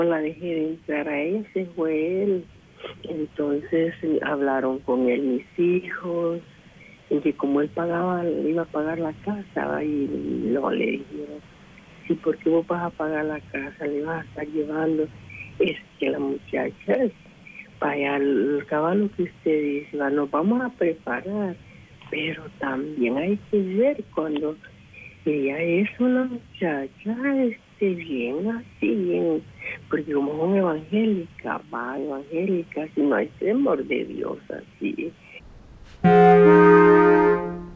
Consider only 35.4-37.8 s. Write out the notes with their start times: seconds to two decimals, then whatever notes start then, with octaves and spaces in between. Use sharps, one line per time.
36.04 F3 G#4 F#5
36.44 D#4